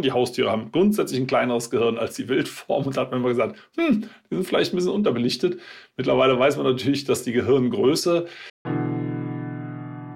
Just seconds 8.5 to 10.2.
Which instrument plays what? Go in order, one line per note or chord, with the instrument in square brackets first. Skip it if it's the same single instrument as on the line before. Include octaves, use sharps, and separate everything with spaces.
[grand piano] B2 D3 E3